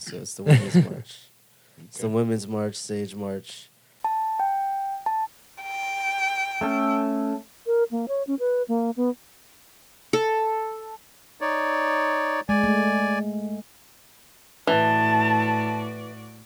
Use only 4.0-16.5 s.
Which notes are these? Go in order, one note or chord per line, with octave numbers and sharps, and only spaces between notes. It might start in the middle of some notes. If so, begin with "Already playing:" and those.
A5
G5
A5
G5
A3 C#4 A4
A#4
A#3
C#5
C#4
B4
A#3
B3
A4
D#4 C#5 D5
G#3 D5 G#5
A3
A2 E3 F#4 D5 A5